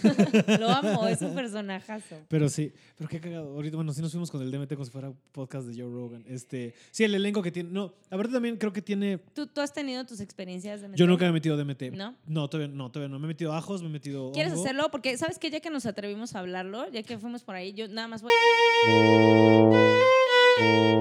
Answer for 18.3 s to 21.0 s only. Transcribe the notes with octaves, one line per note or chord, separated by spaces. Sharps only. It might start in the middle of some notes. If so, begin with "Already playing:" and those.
Already playing: A#4
A2
B4
C5
B4
A2 A#4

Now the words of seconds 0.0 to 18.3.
Lo amo, es un personajazo. Pero sí, pero qué cagado. Ahorita, bueno, sí nos fuimos con el DMT como si fuera podcast de Joe Rogan. Este, sí, el elenco que tiene. No, aparte también creo que tiene. ¿Tú, tú has tenido tus experiencias de Yo nunca me he metido DMT. ¿No? No, todavía no, todavía no. Me he metido ajos, me he metido. ¿Quieres hongo. hacerlo? Porque, ¿sabes qué? Ya que nos atrevimos a hablarlo, ya que fuimos por ahí, yo nada más voy